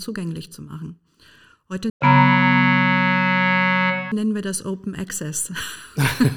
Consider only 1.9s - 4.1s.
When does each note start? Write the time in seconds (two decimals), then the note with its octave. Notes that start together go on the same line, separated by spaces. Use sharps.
2.02 C#3 F#3 B3 A#5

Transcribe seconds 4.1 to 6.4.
nennen wir das Open Access.